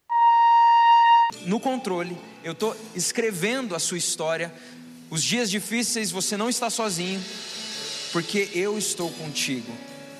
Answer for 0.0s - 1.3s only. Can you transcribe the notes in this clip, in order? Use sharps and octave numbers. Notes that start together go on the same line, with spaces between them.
A#5